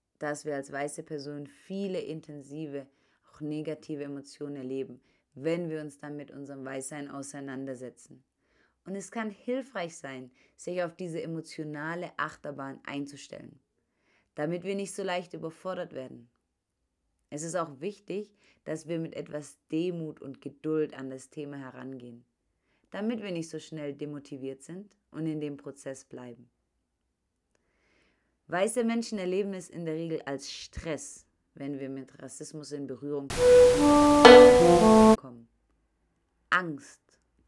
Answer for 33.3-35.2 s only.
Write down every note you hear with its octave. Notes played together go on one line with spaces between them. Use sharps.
B4
D4
B3
F3
A3